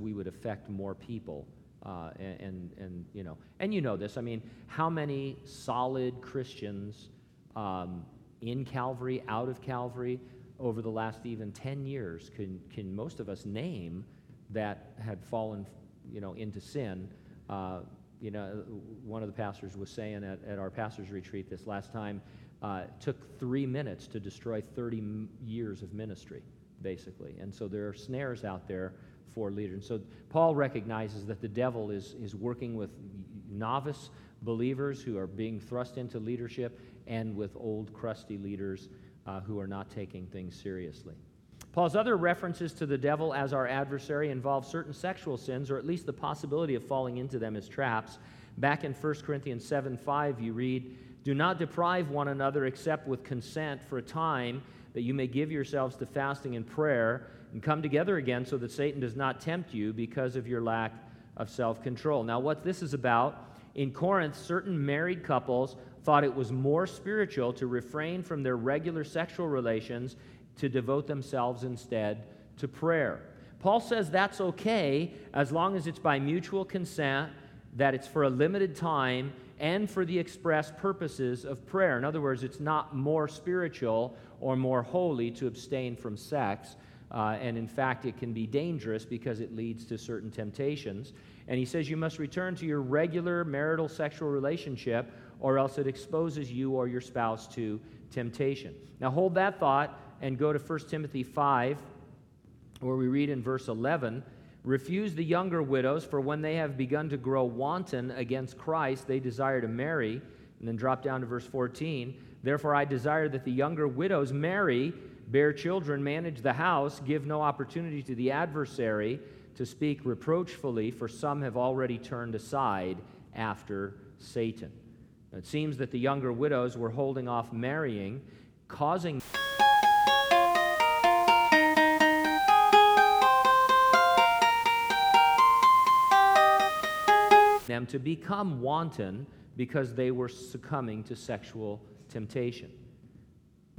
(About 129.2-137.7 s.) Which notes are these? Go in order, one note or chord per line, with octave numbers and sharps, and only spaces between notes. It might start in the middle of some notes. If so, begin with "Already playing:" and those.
C#5
G#5
G#5
C#5
F4
D#5
A#4
F4
A#4
D#4
D#4
D#4
G5
G#4
G#4
G5
C5
C5
C5
F5
A#4
A#4
A#4
G5
A#4
C6
C6
C6
G4
D#5
D#5
D#5
G#4
G#4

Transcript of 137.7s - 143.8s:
them to become wanton because they were succumbing to sexual temptation.